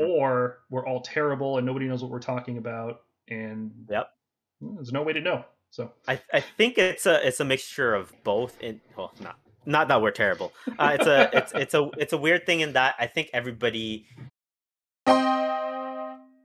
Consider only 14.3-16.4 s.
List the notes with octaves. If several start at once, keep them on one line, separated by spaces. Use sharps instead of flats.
C4 D#5 G5 C6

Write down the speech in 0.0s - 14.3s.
or we're all terrible and nobody knows what we're talking about, and Yep. there's no way to know. So I, I think it's a it's a mixture of both. In well, not not that we're terrible. Uh, it's a it's it's a it's a weird thing in that I think everybody